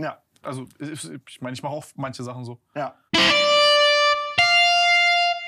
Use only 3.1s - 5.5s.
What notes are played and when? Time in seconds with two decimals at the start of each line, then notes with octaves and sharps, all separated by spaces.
3.15 E4 C5
3.30 D5
4.39 F5